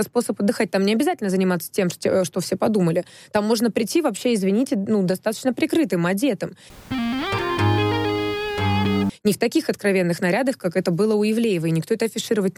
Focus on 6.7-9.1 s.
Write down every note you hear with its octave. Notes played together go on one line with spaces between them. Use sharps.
C4
A#3
C4
G4
A#2
C3 F4
G#2 F4
G#4
A#4
G#4
G2
G#4